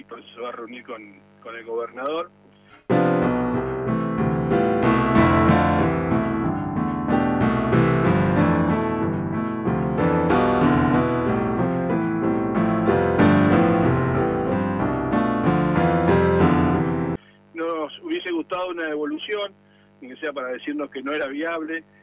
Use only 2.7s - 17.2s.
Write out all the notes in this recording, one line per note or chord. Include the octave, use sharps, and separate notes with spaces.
C3 F3 B3 D4 F4
B1 B2 B3
C2 C3 G3
C3 E3 A3
D2 C3 E3
A2 G3 B3 F4
C2 B2 A3 E4
F1 F2 D3 A3 E4
F2 D3 A3 D4 F4
C2 C3 E3
C2 B2 A3 E4
A1 G2 D3
E2 D3 A3
E2 B2 A3 D4 G4
C2 B2 A3
C2 C3 E3 A3
G1 G2 F3
F2 E3 A3 D4
B2 A3 E4 A4
G1 G2 E3
B2 A3 E4
D2 C3 F3
F2 E3 B3 D4 A4
B1 B2 G3 B3 F4
F1 E2 D3
B2 B3 E4
B1 A2 G3
C3 F3 C4
A2 E3 B3 E4 B4
B1 A2 G3 C4
A1 A2 F3 A3 E4
F2 C3 G3 B3 F4
G1 G2 F3 A3 D4
A1 A2 F3 B3
F1 E2 C3
A1 A2 G3 B3
G2 F3 C4
C2 B2 G3 D4
B2 A3 D4 F4
D2 D3 F3
F2 E3 B3 F4
F2 C3 G3
F1 E2 D3 F3
E2 C3 E3